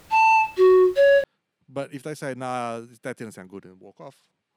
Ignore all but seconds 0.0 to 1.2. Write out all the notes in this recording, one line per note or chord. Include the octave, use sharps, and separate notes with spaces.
A5
F#4
C#5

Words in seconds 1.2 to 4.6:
But if they say, nah, that didn't sound good and walk off,